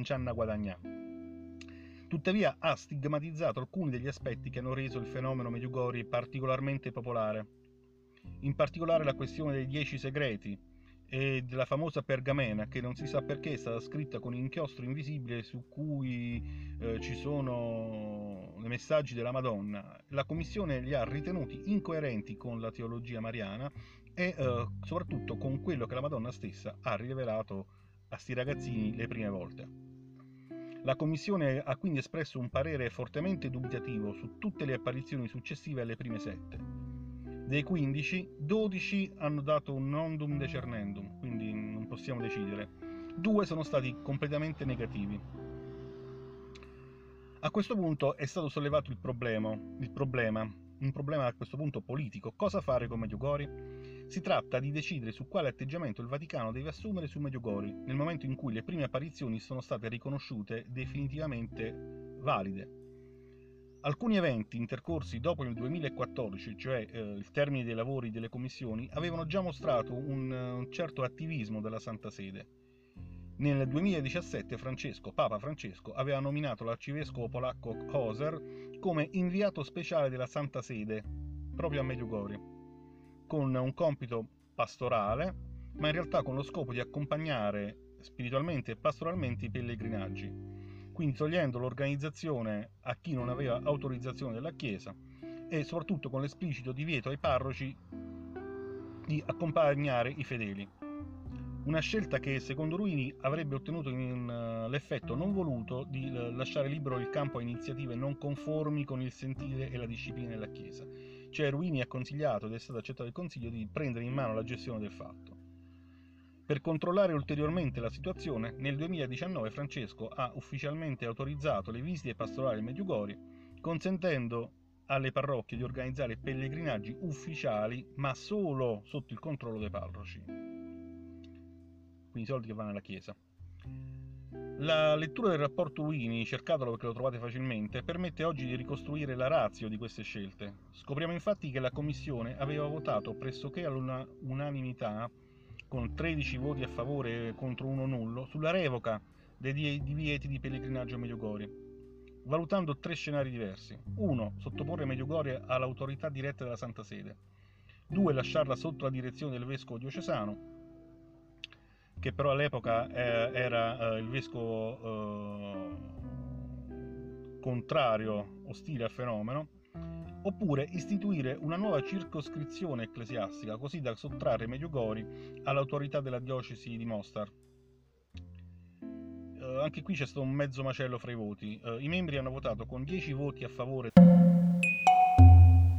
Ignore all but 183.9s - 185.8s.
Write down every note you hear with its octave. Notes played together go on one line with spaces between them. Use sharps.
F3
D#7
F#5
F2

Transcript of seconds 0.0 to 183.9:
ci hanno guadagnato. Tuttavia ha stigmatizzato alcuni degli aspetti che hanno reso il fenomeno Medjugorje particolarmente popolare in particolare la questione dei dieci segreti e della famosa pergamena che non si sa perché è stata scritta con inchiostro invisibile su cui eh, ci sono i messaggi della Madonna. La Commissione li ha ritenuti incoerenti con la teologia mariana e eh, soprattutto con quello che la Madonna stessa ha rivelato a sti ragazzini le prime volte. La Commissione ha quindi espresso un parere fortemente dubitativo su tutte le apparizioni successive alle prime sette dei 15, 12 hanno dato un nondum decernendum, quindi non possiamo decidere. Due sono stati completamente negativi. A questo punto è stato sollevato il problema, il problema, un problema a questo punto politico. Cosa fare con Medjugorje? Si tratta di decidere su quale atteggiamento il Vaticano deve assumere su Medjugorje nel momento in cui le prime apparizioni sono state riconosciute definitivamente valide. Alcuni eventi intercorsi dopo il 2014, cioè eh, il termine dei lavori delle commissioni, avevano già mostrato un, un certo attivismo della Santa Sede. Nel 2017 Francesco, Papa Francesco, aveva nominato l'arcivescovo polacco Koser come inviato speciale della Santa Sede, proprio a Medjugorje, con un compito pastorale, ma in realtà con lo scopo di accompagnare spiritualmente e pastoralmente i pellegrinaggi quindi togliendo l'organizzazione a chi non aveva autorizzazione della Chiesa e soprattutto con l'esplicito divieto ai parroci di accompagnare i fedeli. Una scelta che secondo Ruini avrebbe ottenuto uh, l'effetto non voluto di uh, lasciare libero il campo a iniziative non conformi con il sentire e la disciplina della Chiesa. Cioè Ruini ha consigliato ed è stato accettato il consiglio di prendere in mano la gestione del fatto. Per controllare ulteriormente la situazione, nel 2019 Francesco ha ufficialmente autorizzato le visite pastorali a Medjugorje, consentendo alle parrocchie di organizzare pellegrinaggi ufficiali, ma solo sotto il controllo dei parroci. Quindi soldi che vanno alla chiesa. La lettura del rapporto Luini, cercatelo perché lo trovate facilmente, permette oggi di ricostruire la razio di queste scelte. Scopriamo infatti che la Commissione aveva votato pressoché all'unanimità con 13 voti a favore contro uno nullo, sulla revoca dei divieti di pellegrinaggio a Medjugorje, valutando tre scenari diversi. 1. Sottoporre Medjugorje all'autorità diretta della Santa Sede. 2. Lasciarla sotto la direzione del vescovo diocesano, che però all'epoca eh, era eh, il vescovo eh, contrario, ostile al fenomeno, oppure istituire una nuova circoscrizione ecclesiastica, così da sottrarre Medjugorje all'autorità della diocesi di Mostar. Uh, anche qui c'è stato un mezzo macello fra i voti. Uh, I membri hanno votato con 10 voti a favore